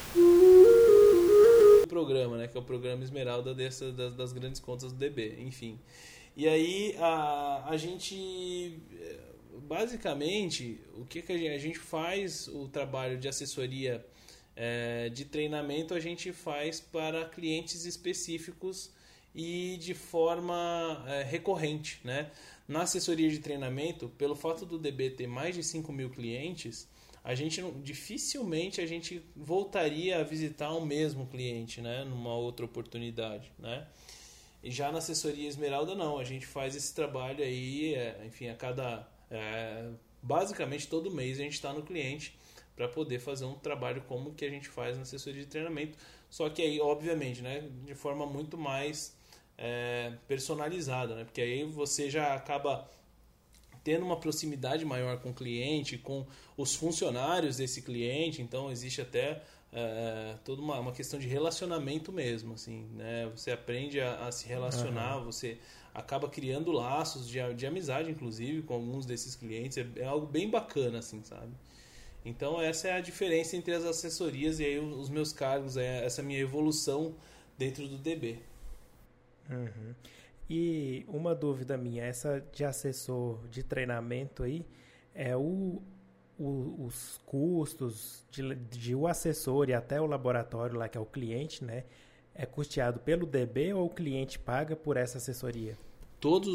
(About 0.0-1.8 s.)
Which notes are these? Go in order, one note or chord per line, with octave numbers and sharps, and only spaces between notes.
F4
F#4
A#4
G#4
F4
G#4
A#4
G#4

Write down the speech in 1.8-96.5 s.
programa, né? Que é o programa Esmeralda dessa, das, das grandes contas do DB, enfim. E aí a, a gente basicamente, o que, que a gente faz o trabalho de assessoria é, de treinamento a gente faz para clientes específicos e de forma é, recorrente. Né? Na assessoria de treinamento, pelo fato do DB ter mais de 5 mil clientes, a gente dificilmente a gente voltaria a visitar o mesmo cliente né? numa outra oportunidade. Né? E já na assessoria Esmeralda não, a gente faz esse trabalho aí, é, enfim, a cada é, basicamente todo mês a gente está no cliente para poder fazer um trabalho como que a gente faz na assessoria de treinamento, só que aí obviamente, né, de forma muito mais é, personalizada, né, porque aí você já acaba tendo uma proximidade maior com o cliente, com os funcionários desse cliente, então existe até é, toda uma, uma questão de relacionamento mesmo, assim, né? Você aprende a, a se relacionar, uhum. você acaba criando laços de, de amizade, inclusive, com alguns desses clientes, é, é, algo bem bacana, assim, sabe? Então essa é a diferença entre as assessorias e aí os meus cargos, é essa minha evolução dentro do DB. Uhum. E uma dúvida minha, essa de assessor de treinamento aí, é o, o os custos de, de o assessor e até o laboratório lá, que é o cliente, né? É custeado pelo DB ou o cliente paga por essa assessoria? Todos